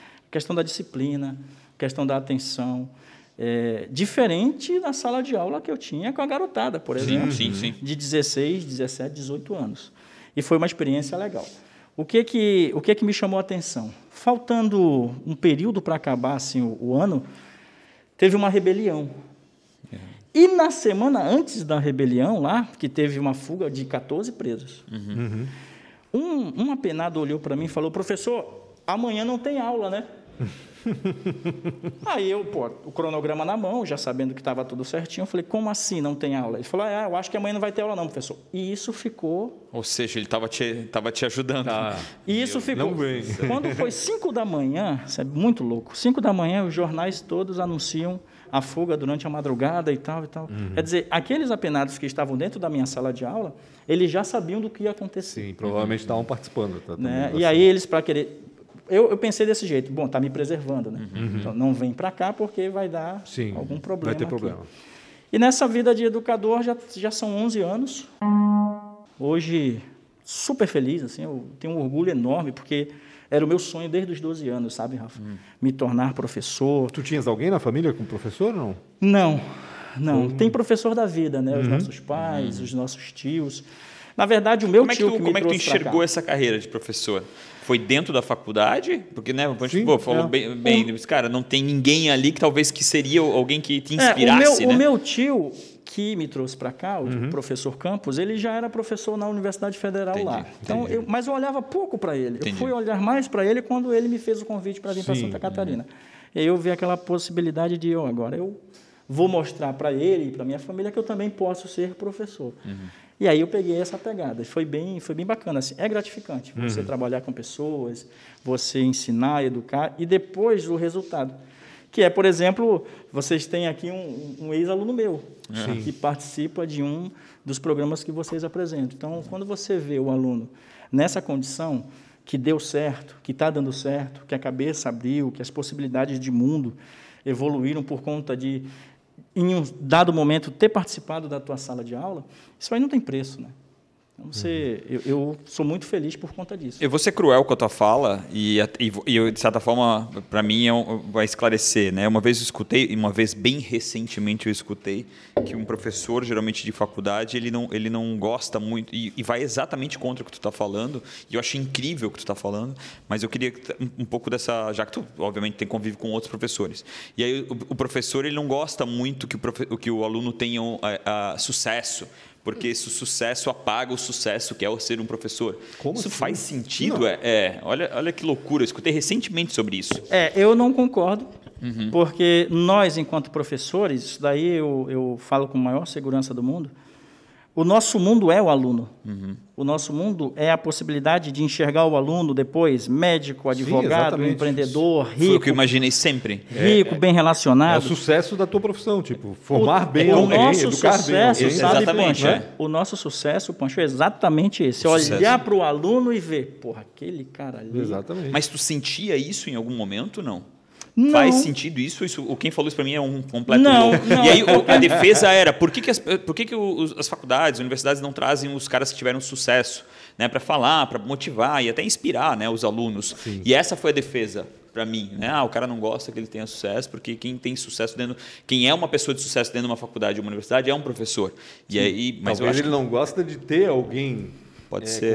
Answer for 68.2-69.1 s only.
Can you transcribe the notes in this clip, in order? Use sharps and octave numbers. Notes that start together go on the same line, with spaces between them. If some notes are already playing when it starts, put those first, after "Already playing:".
G#3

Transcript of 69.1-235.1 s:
Hoje, super feliz, assim, eu tenho um orgulho enorme, porque era o meu sonho desde os 12 anos, sabe, Rafa? Me tornar professor. Tu tinhas alguém na família com professor ou não? Não, não. Tem professor da vida, né? Os nossos pais, os nossos tios. Na verdade, o meu Como é que tio tu, que me como é que tu enxergou essa carreira de professor? Foi dentro da faculdade? Porque, né, a gente Sim, pô, falou é. bem, bem cara, não tem ninguém ali que talvez que seria alguém que te É, inspirasse, o, meu, né? o meu tio que me trouxe para cá, o professor Campos, ele já era professor na Universidade Federal Entendi, lá. Então, eu, mas eu olhava pouco para ele. Entendi. Eu fui olhar mais para ele quando ele me fez o convite para vir para Santa Catarina. E aí eu vi aquela possibilidade de eu agora eu vou mostrar para ele e para minha família que eu também posso ser professor. E aí eu peguei essa pegada. Foi bem, foi bem bacana. Assim. É gratificante você trabalhar com pessoas, você ensinar, educar e depois o resultado. Que é, por exemplo, vocês têm aqui um, um ex-aluno meu que participa de um dos programas que vocês apresentam. Então, quando você vê o aluno nessa condição que deu certo, que está dando certo, que a cabeça abriu, que as possibilidades de mundo evoluíram por conta de, em um dado momento, ter participado da tua sala de aula, isso aí não tem preço, né? Então, você, eu, eu sou muito feliz por conta disso. Eu vou ser cruel com a tua fala e, e, e de certa forma, para mim, é vai esclarecer. Né? Uma vez eu escutei, e uma vez bem recentemente eu escutei, que um professor, geralmente de faculdade, ele não, ele não gosta muito, e, e vai exatamente contra o que tu está falando, e eu achei incrível o que tu está falando, mas eu queria um, um pouco dessa, já que tu, obviamente, tem convívio com outros professores. E aí o, o professor, ele não gosta muito que o, profe- que o aluno tenha sucesso, porque esse sucesso apaga o sucesso que é o ser um professor. Como Isso assim? faz sentido? É, é. olha, olha que loucura. Eu escutei recentemente sobre isso. É, eu não concordo, porque nós, enquanto professores, isso daí eu, eu falo com a maior segurança do mundo, o nosso mundo é o aluno. O nosso mundo é a possibilidade de enxergar o aluno depois médico, advogado, exatamente. empreendedor, Foi o que rico, eu imaginei sempre. rico, bem É o relacionado. sucesso da tua profissão, tipo, formar o, bem o alguém, nosso educar bem sucesso, alguém. sabe, Exatamente, Pancho? é. O nosso sucesso, Pancho, é exatamente esse. Sucesso. Olhar para o aluno e ver, porra, aquele cara ali. Exatamente. Mas tu sentia isso em algum momento, não? Não. Faz sentido isso? isso? o- Quem falou isso para mim é um completo Não, louco. não. E aí o- a defesa era, por que, que, as, por que, que os- as faculdades, as universidades não trazem os caras que tiveram sucesso, né, para falar, para motivar e até inspirar, né, os alunos? E essa foi a defesa para mim, né? Ah, o cara não gosta que ele tenha sucesso, porque quem tem sucesso dentro, quem é uma pessoa de sucesso dentro de uma faculdade ou uma universidade é um professor. E aí, mas eu Talvez acho ele que não gosta de ter alguém Pode é, ser.